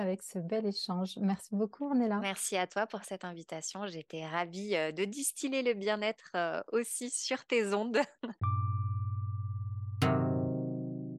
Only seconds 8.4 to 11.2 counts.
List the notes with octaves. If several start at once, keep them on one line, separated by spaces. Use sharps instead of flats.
G2 A#2 D6
C3 D#3 F#3